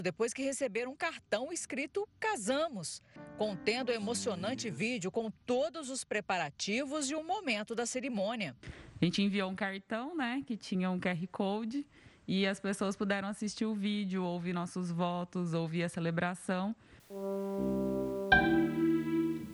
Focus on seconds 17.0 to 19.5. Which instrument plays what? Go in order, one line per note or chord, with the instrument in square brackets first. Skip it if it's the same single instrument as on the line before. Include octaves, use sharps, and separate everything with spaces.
[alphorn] G3
[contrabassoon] C2
[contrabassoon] D#2 [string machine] E4 [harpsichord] G5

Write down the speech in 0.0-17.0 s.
depois que receberam um cartão escrito Casamos, contendo o emocionante vídeo com todos os preparativos e o momento da cerimônia. A gente enviou um cartão, né, que tinha um QR Code e as pessoas puderam assistir o vídeo, ouvir nossos votos, ouvir a celebração.